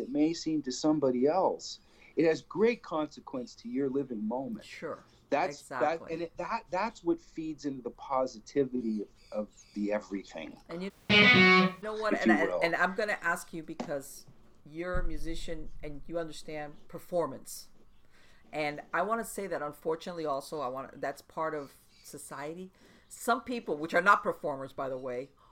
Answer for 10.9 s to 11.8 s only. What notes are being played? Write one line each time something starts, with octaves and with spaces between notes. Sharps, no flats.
G#3
B3
F#3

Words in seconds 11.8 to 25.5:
know what? And, you I, and I'm going to ask you because you're a musician and you understand performance. And I want to say that unfortunately also I want that's part of society. Some people, which are not performers by the way,